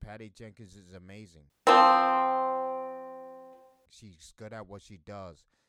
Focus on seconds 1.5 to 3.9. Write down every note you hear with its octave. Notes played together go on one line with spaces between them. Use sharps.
F3 C4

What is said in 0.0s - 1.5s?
Patty Jenkins is amazing.